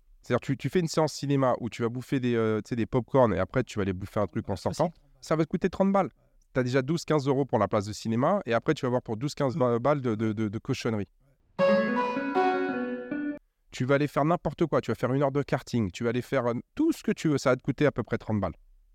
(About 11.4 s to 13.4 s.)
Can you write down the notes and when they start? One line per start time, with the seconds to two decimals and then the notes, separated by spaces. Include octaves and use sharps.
11.59 F#3 C#5
11.68 G#3
11.77 A3
11.88 B3
11.96 B4
12.16 C#4
12.35 C#4 F#4
12.54 C#4
12.69 C#4
12.74 B3
13.11 D4